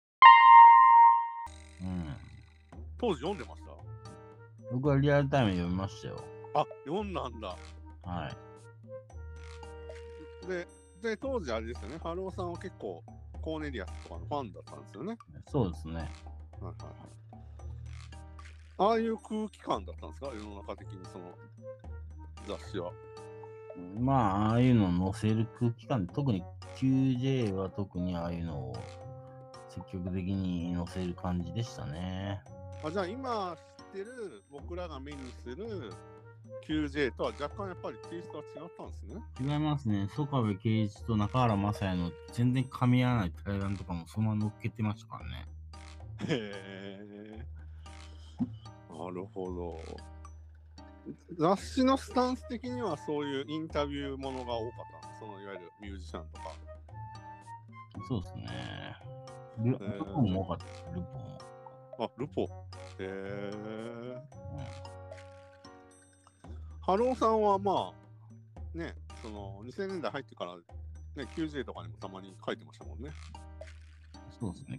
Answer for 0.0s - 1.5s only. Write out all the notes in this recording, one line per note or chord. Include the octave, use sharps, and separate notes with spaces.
A#5 C6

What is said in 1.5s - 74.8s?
うん。当時読んでました？僕はリアルタイムで読みましたよ。あ、読んだんだ。はい。で、で当時あれですよね、春尾さんは結構、コーネリアスとかのファンだったんですよね。そうですね。はいはいはい。ああいう空気感だったんですか？世の中的にその雑誌は。まあ、ああいうのを載せる空気感、特に QJ は特にああいうのを 積極的に載せる感じでしたね。あじゃあ今知ってる僕らが目にする QJ とは若干やっぱりテイストは違ったんですね。違いますね。曽我部圭一と中原雅也の全然噛み合わない対談とかもそのまま乗っけてましたからね。へえ。なるほど。雑誌のスタンス的にはそういうインタビューものが多かったそのいわゆるミュージシャンとか。そうですね。ルポも多かったです、ルポも。あ、ルポ。へえ。うんハローさんはま あ、ね、その2000年代入ってから、ね、QJ とかにもたまに書いてましたもんね。そうですね。